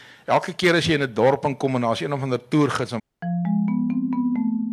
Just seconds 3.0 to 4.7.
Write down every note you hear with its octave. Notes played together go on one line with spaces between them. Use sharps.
F3
G#3
B3
C4
B3
A3